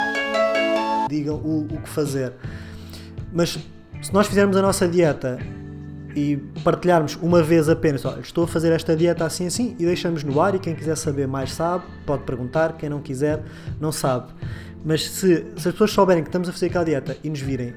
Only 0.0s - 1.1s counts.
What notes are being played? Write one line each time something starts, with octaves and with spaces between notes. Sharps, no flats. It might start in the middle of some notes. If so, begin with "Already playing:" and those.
Already playing: A3 C#4 G#5
C#5
E5
C#4 E4 C#5
A5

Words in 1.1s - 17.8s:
digam o, o que fazer. Mas se nós fizermos a nossa dieta e partilharmos uma vez apenas, olha, estou a fazer esta dieta assim assim e deixamos no ar e quem quiser saber mais sabe, pode perguntar, quem não quiser não sabe. Mas se, se as pessoas souberem que estamos a fazer aquela dieta e nos virem